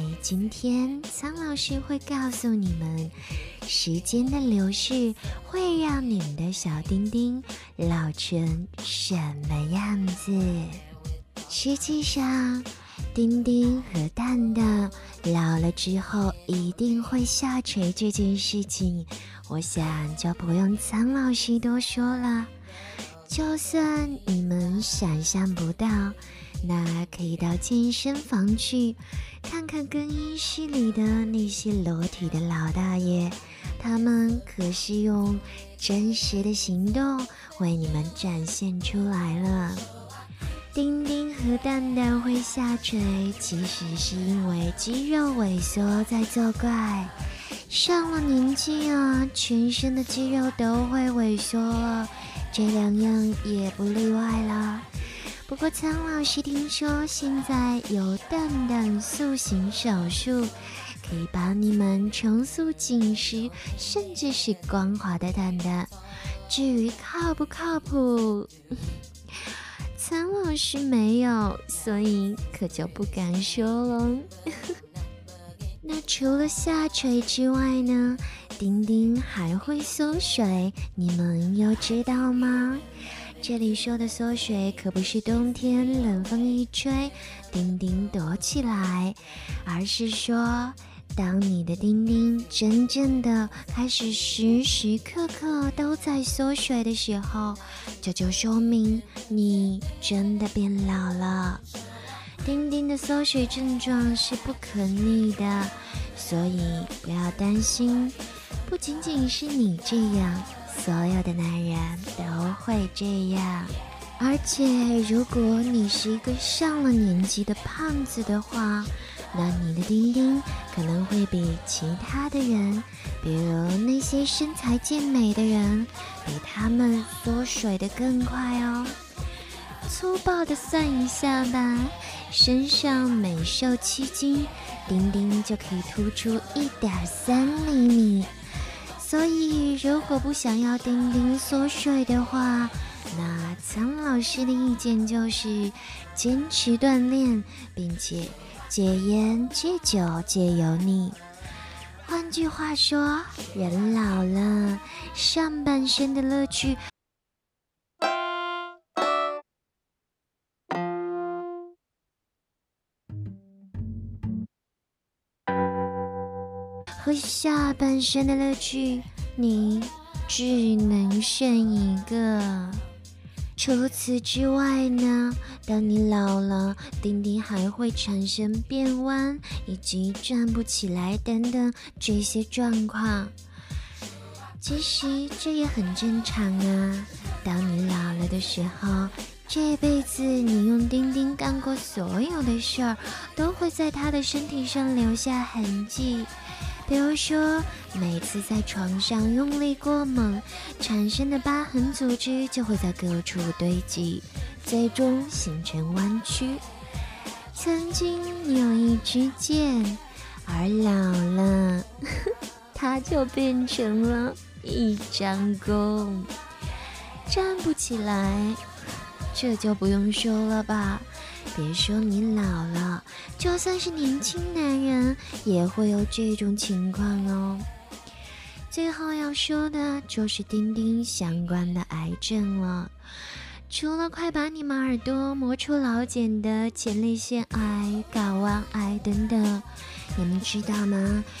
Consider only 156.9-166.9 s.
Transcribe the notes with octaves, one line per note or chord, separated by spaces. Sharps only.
F4 E5 G5
D4 F#4 E5
D#3 F3 F4
G#2
G3
F#1 A2
F#2 A2
F#2 B4 G5 B5